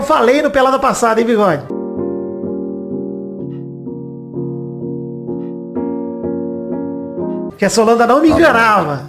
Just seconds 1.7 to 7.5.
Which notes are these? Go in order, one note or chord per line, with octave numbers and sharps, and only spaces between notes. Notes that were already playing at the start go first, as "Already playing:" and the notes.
Already playing: G3 A#3 C#4 F4
G3 A#3 C#4 F4
G3 A#3 C#4 F4
G3 A#3 C#4 F4
C#3 F3 A#3
C#3 F3 A#3
C#3 F3 A#3
C#3 F3 A#3
F3 A#3 C#4
F3 A#3 C#4
F3 A#3 C#4
F3 A#3 C#4
F3 G#3 C4 D#4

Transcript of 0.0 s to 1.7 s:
Eu falei no pelada passada, hein, Bigode?